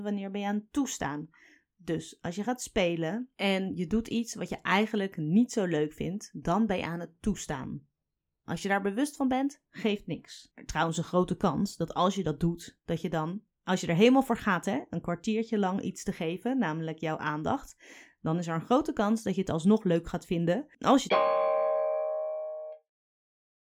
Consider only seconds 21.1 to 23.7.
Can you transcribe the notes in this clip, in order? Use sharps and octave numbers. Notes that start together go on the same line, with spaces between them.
A#4 C#5 D#5 G5 G#5 C6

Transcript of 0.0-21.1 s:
Wanneer ben je aan het toestaan? Dus als je gaat spelen en je doet iets wat je eigenlijk niet zo leuk vindt, dan ben je aan het toestaan. Als je daar bewust van bent, geeft niks. Trouwens, een grote kans dat als je dat doet, dat je dan, als je er helemaal voor gaat, hè, een kwartiertje lang iets te geven, namelijk jouw aandacht, dan is er een grote kans dat je het alsnog leuk gaat vinden, als je